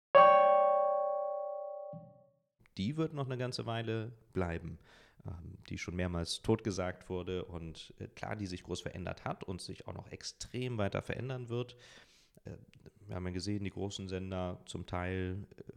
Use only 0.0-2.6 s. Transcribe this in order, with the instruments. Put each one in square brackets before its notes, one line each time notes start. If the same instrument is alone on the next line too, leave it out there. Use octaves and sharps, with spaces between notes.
[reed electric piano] C#5 D5 G5 C#6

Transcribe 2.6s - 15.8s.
Die wird noch eine ganze Weile bleiben, die schon mehrmals totgesagt wurde und äh, klar, die sich groß verändert hat und sich auch noch extrem weiter verändern wird. Äh, wir haben ja gesehen, die großen Sender zum Teil